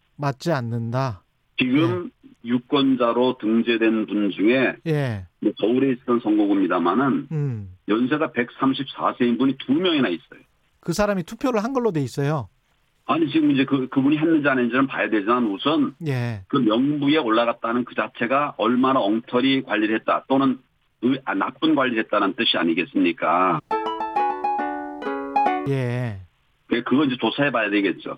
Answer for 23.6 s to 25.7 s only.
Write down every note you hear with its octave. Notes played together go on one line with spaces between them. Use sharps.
E4 A4 A5
B5
A5
D4 F#4 B4 G#5
A5
G#5
D4 F#4 B4
C#4 G#4 B4
G#5
D4 F#4 B4 F#5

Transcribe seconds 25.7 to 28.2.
예. 그- 그거 이제 조사해 봐야 되겠죠.